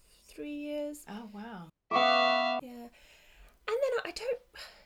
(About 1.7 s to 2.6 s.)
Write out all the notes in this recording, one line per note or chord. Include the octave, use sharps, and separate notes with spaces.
B3 E5 F5 C#6 D6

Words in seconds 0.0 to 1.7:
three years. Oh wow.